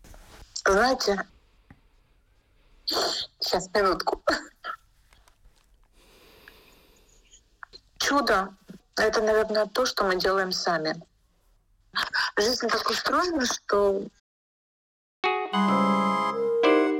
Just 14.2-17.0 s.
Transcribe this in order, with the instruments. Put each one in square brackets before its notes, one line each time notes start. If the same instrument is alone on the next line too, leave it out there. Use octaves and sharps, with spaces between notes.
[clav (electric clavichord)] F#4 G#4
[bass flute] G3 [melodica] E4 G#4 C6 [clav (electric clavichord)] F#5
[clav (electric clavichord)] C#2 [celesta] C5 E6
[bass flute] A#4
[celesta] D#4 G4 C7 [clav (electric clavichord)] E4 C5 D5 [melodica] F#5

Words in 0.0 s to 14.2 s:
Знаете, сейчас минутку. Чудо— это, наверное, то, что мы делаем сами. Жизнь так устроена, что